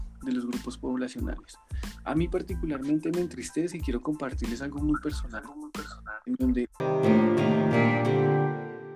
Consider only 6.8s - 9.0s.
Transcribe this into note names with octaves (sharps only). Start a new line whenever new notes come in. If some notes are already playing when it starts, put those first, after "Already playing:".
Already playing: C3 D#3 G3
A2 F3 A#3 D4
A2 C3 D#3 A#3 F4
A#2 G3 D4 G4
D3 G3 C4 G4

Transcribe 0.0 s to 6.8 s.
de los grupos poblacionales. A mí particularmente me entristece y quiero compartirles algo muy personal, muy personal, en donde